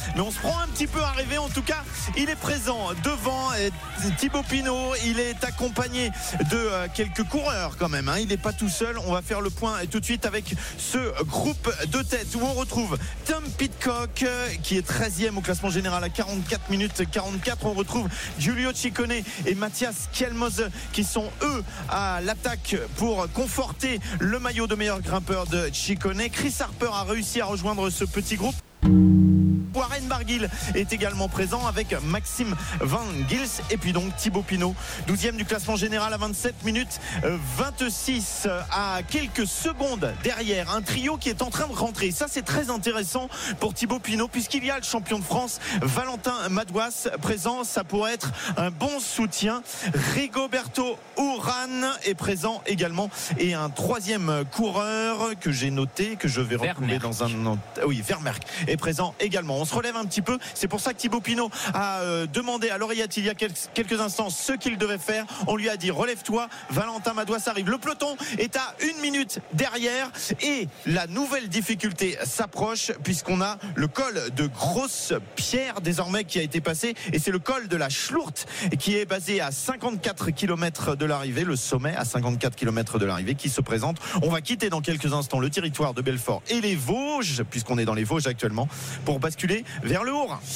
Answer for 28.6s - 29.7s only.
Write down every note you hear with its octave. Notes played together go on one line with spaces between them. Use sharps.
F#2 D#3